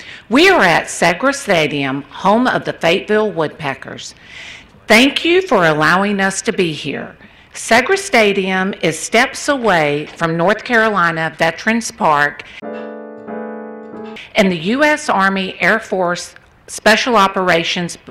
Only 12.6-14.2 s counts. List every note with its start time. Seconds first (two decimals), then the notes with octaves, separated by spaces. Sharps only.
12.62 A3 D4 G#4 B4 F5
13.27 A3 D4 G#4 B4 F5
13.92 A3 E4 G#4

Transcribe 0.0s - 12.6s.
We are at Segra Stadium, home of the Fayetteville Woodpeckers. Thank you for allowing us to be here. Segra Stadium is steps away from North Carolina Veterans Park